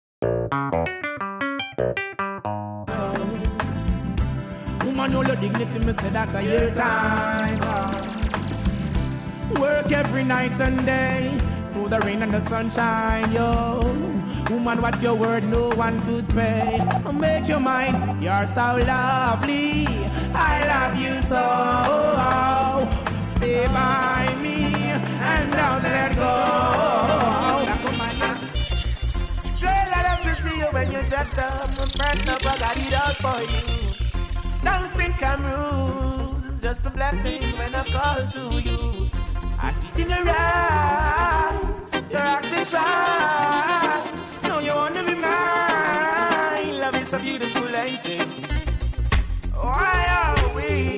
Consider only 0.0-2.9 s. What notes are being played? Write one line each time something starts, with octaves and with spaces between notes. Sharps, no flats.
A#1
C#3
E2
F#4
D4
G3
C#4
G5
B1
G4
G3
G#2